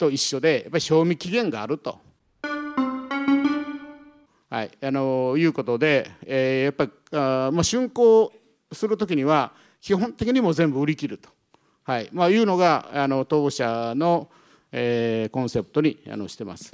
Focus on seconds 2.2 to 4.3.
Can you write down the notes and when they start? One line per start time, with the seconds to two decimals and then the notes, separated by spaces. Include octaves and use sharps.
2.44 D4
2.77 C4
3.11 C#4
3.28 C#4
3.44 D4